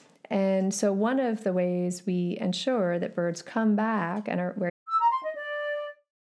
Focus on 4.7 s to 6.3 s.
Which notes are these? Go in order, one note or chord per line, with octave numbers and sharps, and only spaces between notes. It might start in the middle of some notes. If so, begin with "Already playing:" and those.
E6
A#5
C6
D#5
D5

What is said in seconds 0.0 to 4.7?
And so, one of the ways we ensure that birds come back and are, we're